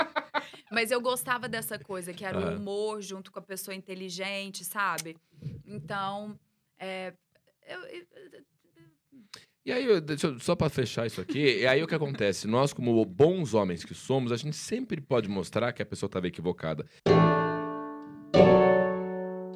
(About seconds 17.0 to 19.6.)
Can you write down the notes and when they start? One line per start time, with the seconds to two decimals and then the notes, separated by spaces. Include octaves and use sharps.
17.06 A1 A3 D4
18.34 F#2 F#3 A4 C#5 D5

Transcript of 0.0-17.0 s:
Mas eu gostava dessa coisa, que era o Aham. humor junto com a pessoa inteligente, sabe? Então, é, eu- eu- E aí, eu- só pra fechar isso aqui, e aí o que acontece? Nós, como bons homens que somos, a gente sempre pode mostrar que a pessoa estava equivocada.